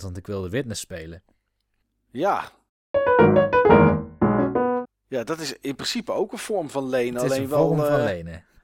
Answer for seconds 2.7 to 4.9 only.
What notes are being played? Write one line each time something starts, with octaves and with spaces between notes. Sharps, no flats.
C#5
B4
G#1 G#2 F#3 A#4
C#5
B4
G#4
F#1 E2 D#3 G#3 A#4
B1 B2 G#3
C#4
B3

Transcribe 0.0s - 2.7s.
Want ik wil de witness spelen. Ja.